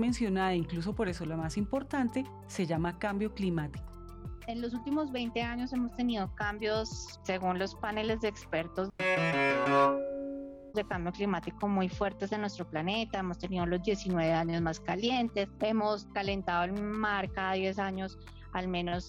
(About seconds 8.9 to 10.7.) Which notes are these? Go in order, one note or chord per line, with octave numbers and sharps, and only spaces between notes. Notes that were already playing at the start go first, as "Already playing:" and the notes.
F#3
E3
C#3
B2
C#3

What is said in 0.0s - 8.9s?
mencionada, incluso por eso la más importante, se llama cambio climático. En los últimos 20 años hemos tenido cambios, según los paneles de expertos